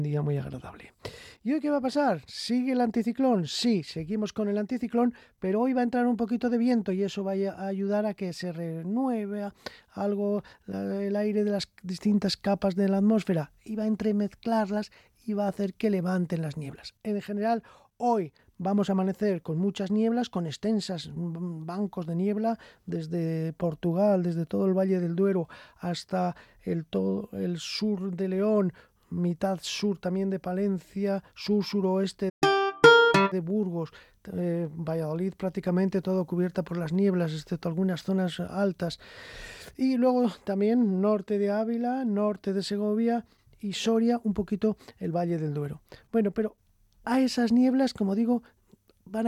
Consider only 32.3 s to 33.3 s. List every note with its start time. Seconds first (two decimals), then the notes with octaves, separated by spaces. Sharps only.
32.43 G4
32.84 A#4
33.14 G3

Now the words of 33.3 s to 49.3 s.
de Burgos, eh, Valladolid prácticamente todo cubierta por las nieblas, excepto algunas zonas altas. Y luego también norte de Ávila, norte de Segovia y Soria, un poquito el Valle del Duero. Bueno, pero a esas nieblas, como digo, van